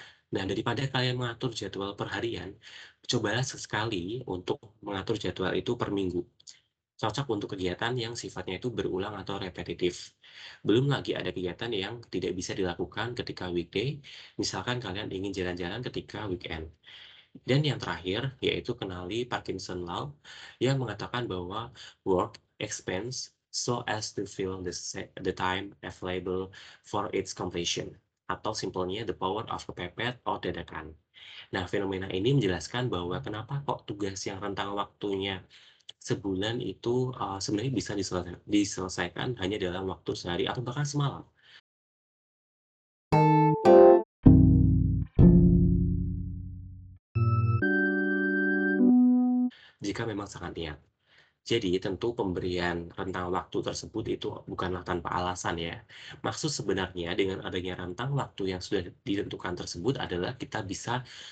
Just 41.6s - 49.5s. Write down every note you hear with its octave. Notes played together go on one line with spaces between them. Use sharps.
D#3 A4
G3 A3 C4 F4 G4
A#1 F#2 D#3 C4
F#1 B1 F#2 F3
G2 A#2 E6
G3 D4 F#4 G6
B3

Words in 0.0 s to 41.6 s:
Nah, daripada kalian mengatur jadwal per harian, cobalah sesekali untuk mengatur jadwal itu per minggu. Cocok untuk kegiatan yang sifatnya itu berulang atau repetitif. Belum lagi ada kegiatan yang tidak bisa dilakukan ketika weekday, misalkan kalian ingin jalan-jalan ketika weekend. Dan yang terakhir, yaitu kenali Parkinson Law, yang mengatakan bahwa work expense so as to fill the, the time available for its completion atau simpelnya the power of kepepet atau dadakan. Nah, fenomena ini menjelaskan bahwa kenapa kok tugas yang rentang waktunya sebulan itu uh, sebenarnya bisa diselesaikan, diselesaikan hanya dalam waktu sehari atau bahkan semalam